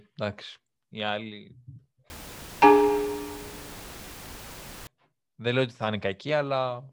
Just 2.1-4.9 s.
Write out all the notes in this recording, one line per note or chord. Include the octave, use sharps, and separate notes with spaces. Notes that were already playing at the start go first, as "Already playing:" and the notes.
D4 G#4 G#5 A#5